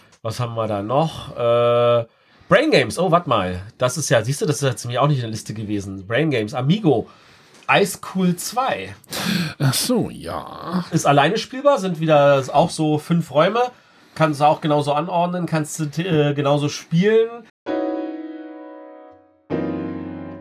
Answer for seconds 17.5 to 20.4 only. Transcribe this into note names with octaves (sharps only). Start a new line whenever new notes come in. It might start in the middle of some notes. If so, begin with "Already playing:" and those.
C#4 D#4 E4 F#4 B4 C#5
F#2 E3 A#3 C4 D#4 F4